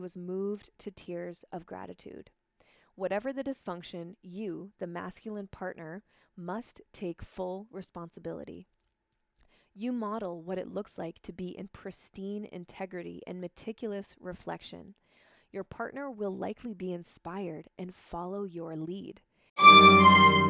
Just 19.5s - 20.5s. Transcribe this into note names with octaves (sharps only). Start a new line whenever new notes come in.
F#2 D#3 G3 D6
C6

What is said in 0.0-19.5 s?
was moved to tears of gratitude. Whatever the dysfunction, you, the masculine partner, must take full responsibility. You model what it looks like to be in pristine integrity and meticulous reflection. Your partner will likely be inspired and follow your lead.